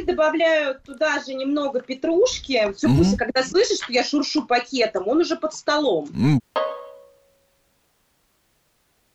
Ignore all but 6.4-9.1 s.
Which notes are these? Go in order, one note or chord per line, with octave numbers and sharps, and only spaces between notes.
B4 C#5 D#5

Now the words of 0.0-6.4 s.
добавляю туда же немного петрушки. Все. Пуся, когда слышишь, что я шуршу пакетом, он уже под столом.